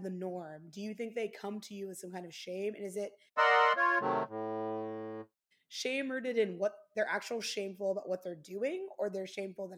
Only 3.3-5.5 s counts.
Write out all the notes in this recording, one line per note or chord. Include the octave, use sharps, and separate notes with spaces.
A#4 D5 D#5 F#5 C6 E6
F4 C#5
C3 D#3 F#3 A3
A2